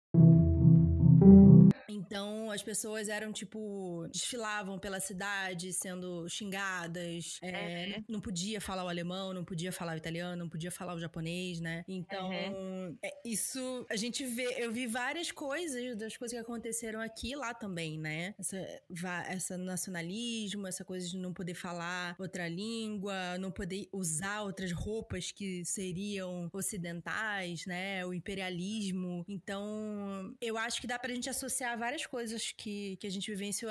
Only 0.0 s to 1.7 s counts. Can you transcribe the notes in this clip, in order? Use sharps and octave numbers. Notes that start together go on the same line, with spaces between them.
C3 E3 E4
E2
C3 E3
E2
C3 E3
E2 G3 G4
C3 E3